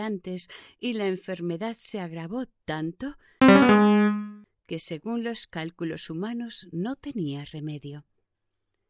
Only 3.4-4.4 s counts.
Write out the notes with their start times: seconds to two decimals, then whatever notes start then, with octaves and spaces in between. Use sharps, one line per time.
3.41 C4
3.48 G3
3.55 C#4
3.62 B3
3.69 G#3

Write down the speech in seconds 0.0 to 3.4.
antes y la enfermedad se agravó tanto